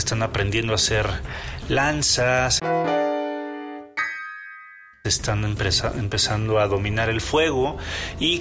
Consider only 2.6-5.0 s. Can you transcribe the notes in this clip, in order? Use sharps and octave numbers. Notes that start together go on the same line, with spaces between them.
E3 F#4 B4 F5
D4 G#4 A#4 D5 F#5
D#6 G6 G#6 A#6 B6 C#7